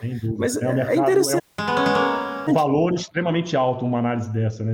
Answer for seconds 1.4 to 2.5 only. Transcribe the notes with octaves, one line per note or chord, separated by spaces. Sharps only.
G#3
B3
C#4
G#3
A#3